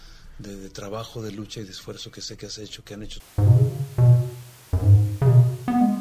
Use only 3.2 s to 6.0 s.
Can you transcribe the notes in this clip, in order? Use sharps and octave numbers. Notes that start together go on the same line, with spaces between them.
G#2
B2
C#3
B2
F#2
G#2
C#3
B2
B3
G#3